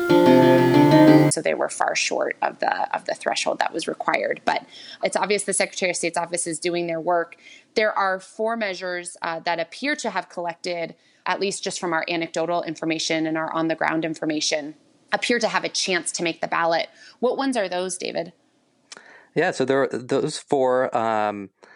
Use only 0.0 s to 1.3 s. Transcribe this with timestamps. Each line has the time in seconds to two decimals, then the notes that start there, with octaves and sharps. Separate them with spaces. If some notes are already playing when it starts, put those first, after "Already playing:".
Already playing: F4
0.10 F3 D4
0.26 C3 C4
0.42 F3
0.58 C3
0.74 D3 D4
0.91 F3 D#4
1.07 D3 G4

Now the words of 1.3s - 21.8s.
so they were far short of the of the threshold that was required. But it's obvious the Secretary of State's office is doing their work. There are four measures uh, that appear to have collected, at least just from our anecdotal information and our on the ground information appear to have a chance to make the ballot. What ones are those, David? Yeah, so there those four um,